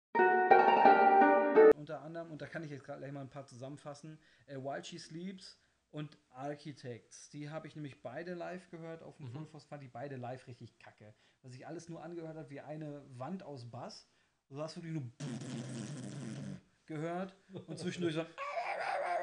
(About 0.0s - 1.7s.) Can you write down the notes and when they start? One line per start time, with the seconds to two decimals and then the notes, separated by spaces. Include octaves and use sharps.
0.15 F#4 A#4
0.50 F#4 A#4 G5
0.59 A5
0.68 A#5
0.77 A5
0.85 D4 G4 A#4 G5
1.21 D4 G4 A#4
1.55 D#4 F#4 A4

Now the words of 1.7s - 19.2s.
Unter anderem, und da kann ich jetzt gerade gleich mal ein paar zusammenfassen, äh, While She Sleeps und Architects. Die habe ich nämlich beide live gehört auf dem Mhm. Full Force, fand die beide live richtig kacke. Was sich alles nur angehört hat wie eine Wand aus Bass. Du hast wirklich nur gehört und zwischendurch so.